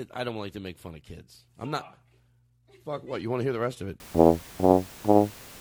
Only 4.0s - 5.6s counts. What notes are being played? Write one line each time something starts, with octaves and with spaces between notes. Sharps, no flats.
E2
F#2
G#2